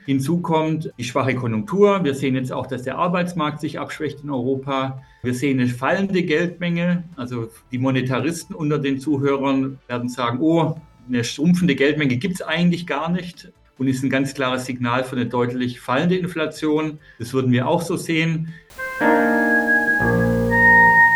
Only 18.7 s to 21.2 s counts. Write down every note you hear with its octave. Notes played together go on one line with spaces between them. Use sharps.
C5
A#3 D4 D#4 G#5
A#1
A#5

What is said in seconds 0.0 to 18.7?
Hinzu kommt die schwache Konjunktur. Wir sehen jetzt auch, dass der Arbeitsmarkt sich abschwächt in Europa. Wir sehen eine fallende Geldmenge. Also die Monetaristen unter den Zuhörern werden sagen, oh, eine schrumpfende Geldmenge gibt es eigentlich gar nicht und ist ein ganz klares Signal für eine deutlich fallende Inflation. Das würden wir auch so sehen.